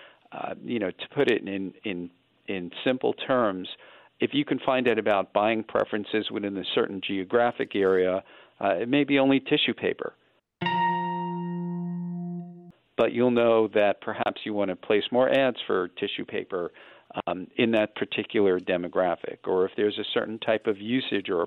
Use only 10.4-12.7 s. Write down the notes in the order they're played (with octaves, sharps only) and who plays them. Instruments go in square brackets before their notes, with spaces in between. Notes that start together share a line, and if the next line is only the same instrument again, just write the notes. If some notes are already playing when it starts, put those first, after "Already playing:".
[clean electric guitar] F3 A#5